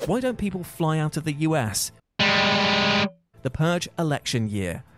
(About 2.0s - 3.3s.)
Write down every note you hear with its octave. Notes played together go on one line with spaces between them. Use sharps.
G3 G#3